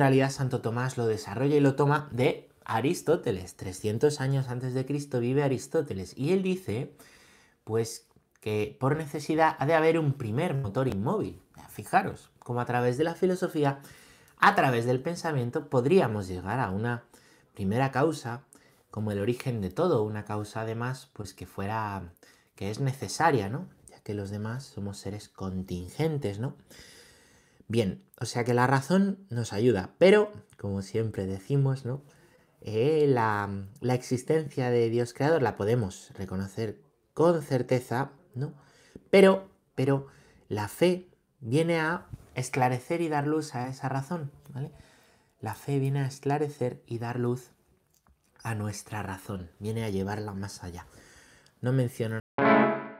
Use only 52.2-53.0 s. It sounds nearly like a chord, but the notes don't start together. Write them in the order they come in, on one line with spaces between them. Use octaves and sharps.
C#3 G#3 A3 E4